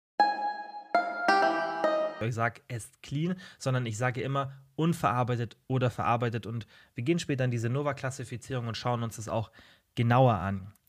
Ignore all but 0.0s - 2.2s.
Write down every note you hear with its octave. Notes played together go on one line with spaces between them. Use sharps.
G#5
F5
G4
E3
D#5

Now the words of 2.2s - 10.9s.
euch sage, esst clean, sondern ich sage immer unverarbeitet oder verarbeitet. Und wir gehen später in diese Nova-Klassifizierung und schauen uns das auch genauer an.